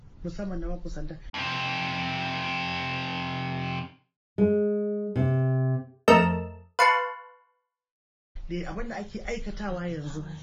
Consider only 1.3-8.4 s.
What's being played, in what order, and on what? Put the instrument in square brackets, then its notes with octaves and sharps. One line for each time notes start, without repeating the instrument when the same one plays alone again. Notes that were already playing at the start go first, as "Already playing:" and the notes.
[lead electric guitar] F2 C3
[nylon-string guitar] G#3
C3
[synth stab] F2 A3 A#4 D#5 A5 E6
B4 F5 A5 C6 C#6 F#6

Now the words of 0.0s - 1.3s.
Musamman na makusanta.